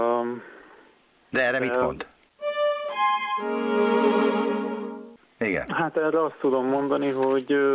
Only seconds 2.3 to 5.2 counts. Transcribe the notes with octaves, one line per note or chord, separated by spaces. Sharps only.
D5
G#5 C6
G#3 A#3 C#4 G#4 A#4